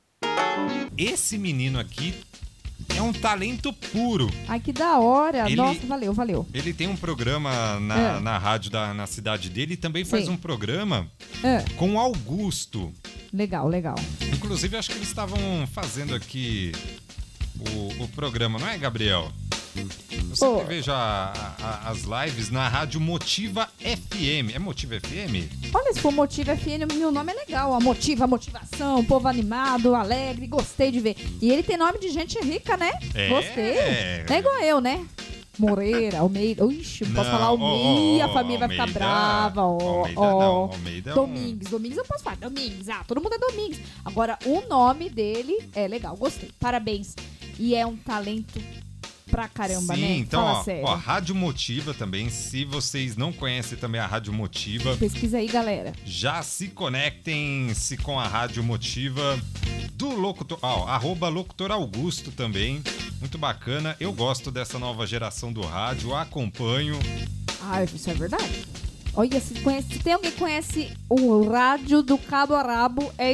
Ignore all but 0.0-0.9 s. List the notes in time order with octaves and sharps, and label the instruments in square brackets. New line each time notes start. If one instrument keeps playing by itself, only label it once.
[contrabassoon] D#2 [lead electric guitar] G#4 [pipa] A#4
[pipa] F#3 A4
[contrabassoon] G2
[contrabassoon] G1 [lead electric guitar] C#4